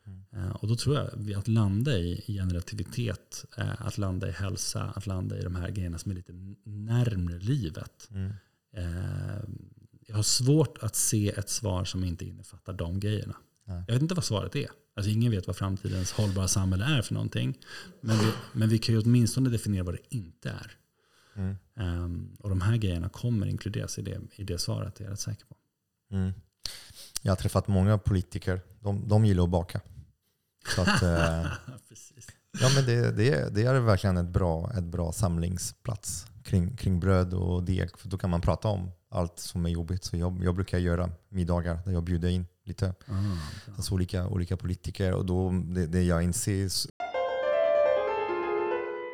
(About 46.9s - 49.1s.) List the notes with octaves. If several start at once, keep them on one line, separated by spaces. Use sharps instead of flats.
F5
C5
C5
D5
E5
D5
D5
C5
G#4
A4
G#4
F4
G#4
A4
B4